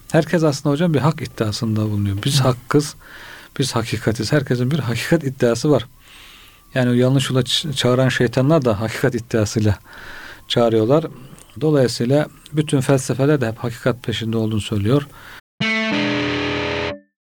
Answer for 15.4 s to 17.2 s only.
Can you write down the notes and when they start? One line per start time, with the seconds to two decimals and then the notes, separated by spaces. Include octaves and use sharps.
15.62 A3
15.93 G#3 D4